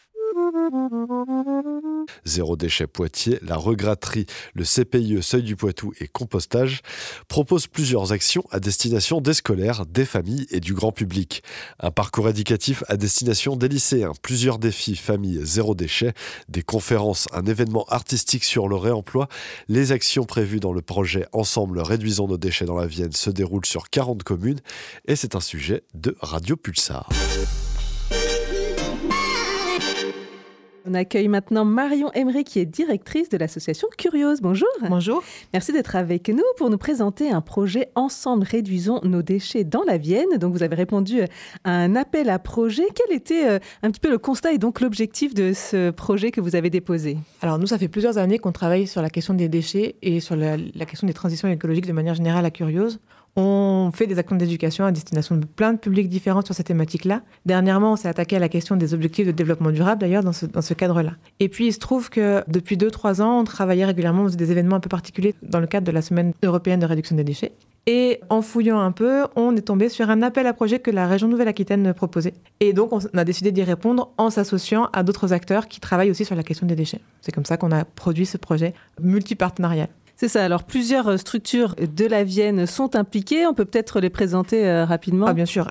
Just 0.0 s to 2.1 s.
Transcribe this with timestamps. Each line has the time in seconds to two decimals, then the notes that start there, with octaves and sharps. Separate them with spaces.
0.16 A4
0.34 F4
0.52 E4
0.71 C4
0.90 A#3
1.08 B3
1.26 C4
1.45 C#4
1.63 D4
1.82 D#4